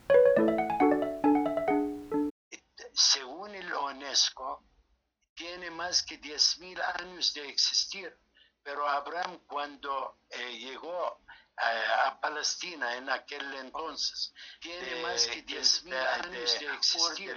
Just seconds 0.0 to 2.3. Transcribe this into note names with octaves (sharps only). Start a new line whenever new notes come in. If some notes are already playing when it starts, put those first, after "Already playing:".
C#5
B4
C#5
A3 E4 A4 D5
E5
F#5
G#5
D4 F#4 A4 F#5
D5
E5
D4 A4 G#5
F#5
E5
E5
D4 G#4 F#5
D4 A4